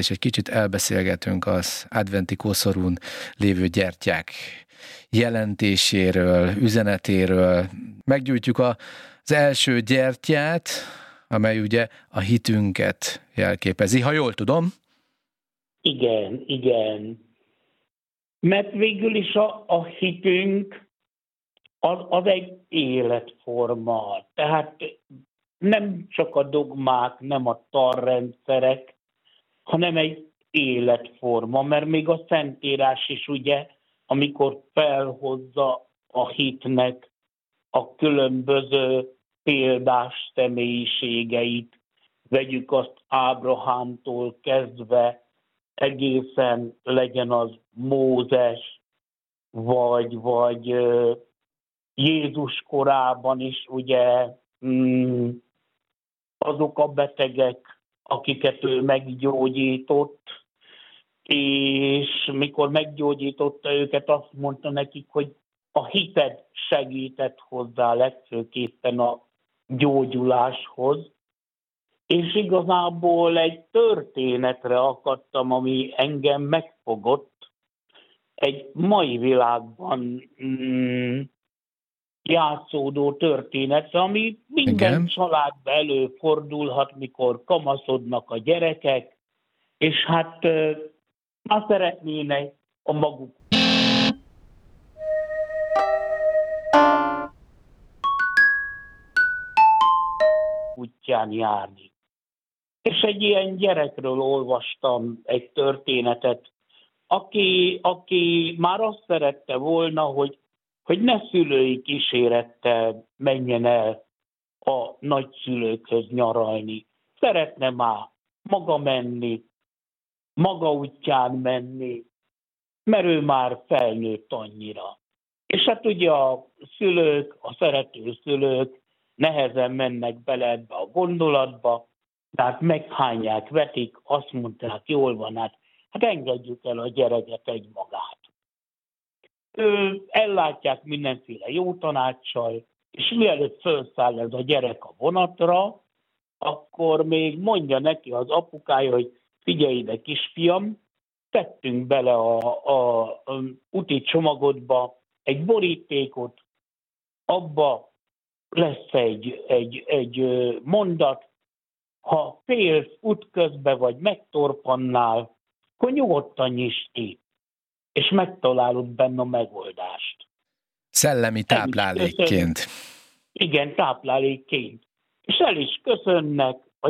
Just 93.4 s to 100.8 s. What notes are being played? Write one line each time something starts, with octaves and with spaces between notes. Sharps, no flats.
A3 C4
D#5
G4 E5
C#3 D4 F4
C#6
F#6
G#6
F#6
A5
C6
D#5